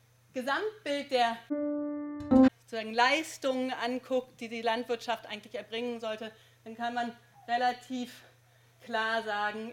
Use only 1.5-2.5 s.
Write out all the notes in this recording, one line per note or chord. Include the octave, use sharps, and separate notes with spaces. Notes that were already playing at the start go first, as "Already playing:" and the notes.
Already playing: D4
C4